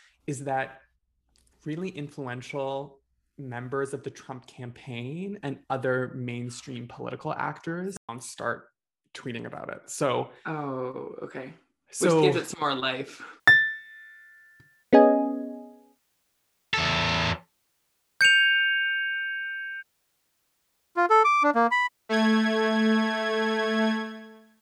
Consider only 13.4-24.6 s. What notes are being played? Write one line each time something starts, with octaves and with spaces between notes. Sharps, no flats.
A6
B3 C#4 G#4 D#5 G#5
E2 A4
G6 C#7 D#7 F7
F4
A4
D6
D4
A#3
B5
A3 G#6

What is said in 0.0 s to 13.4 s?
is that really influential members of the Trump campaign and other mainstream political actors start tweeting about it. So, oh okay which so gives it some more life